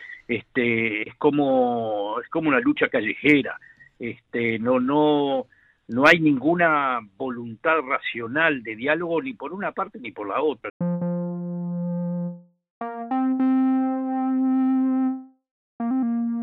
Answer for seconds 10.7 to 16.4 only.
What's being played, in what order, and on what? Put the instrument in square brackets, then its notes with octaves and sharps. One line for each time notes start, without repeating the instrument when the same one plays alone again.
[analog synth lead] F3
F3
A#3
C4
C4
A#3
C4
A#3